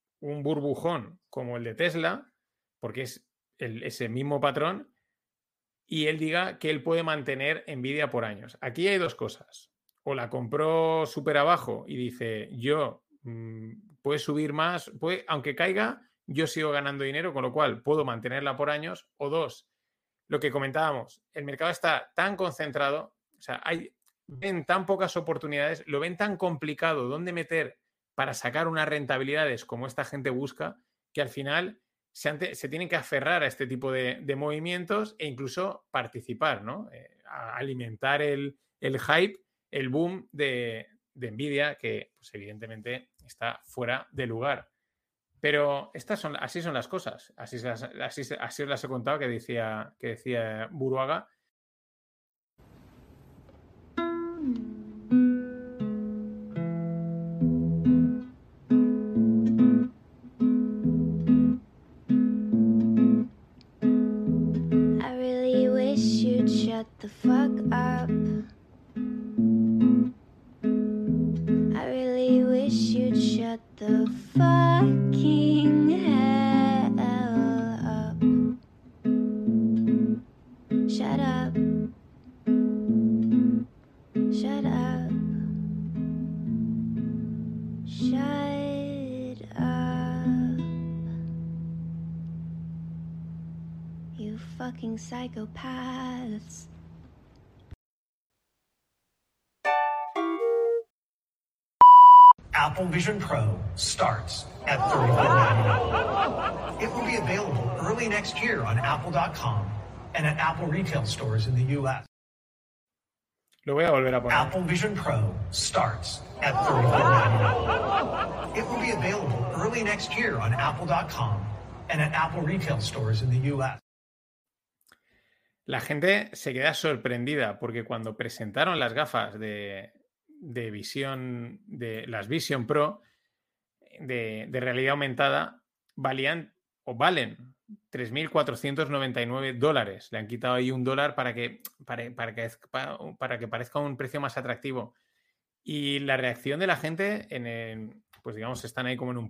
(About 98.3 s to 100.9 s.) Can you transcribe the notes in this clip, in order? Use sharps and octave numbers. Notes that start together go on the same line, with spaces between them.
D5 F#5 A5
E4 G4 F5 C#6
A#4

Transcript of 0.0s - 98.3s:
un burbujón como el de Tesla, porque es el, ese mismo patrón, y él diga que él puede mantener Nvidia por años. Aquí hay dos cosas o la compró súper abajo y dice, yo mm, puede subir más, puede, aunque caiga, yo sigo ganando dinero, con lo cual puedo mantenerla por años. O dos, lo que comentábamos, el mercado está tan concentrado, o sea, hay, ven tan pocas oportunidades, lo ven tan complicado dónde meter para sacar unas rentabilidades como esta gente busca, que al final se, tienen que aferrar a este tipo de, movimientos e incluso participar, ¿no? Eh, alimentar el, el, hype, el boom de, de Nvidia, que pues, evidentemente está fuera de lugar. Pero estas son, así son las cosas. Así, así, así os las he contado que decía, que decía Buruaga. Shut the fuck up. I really wish you'd shut the fucking fucking psychopaths.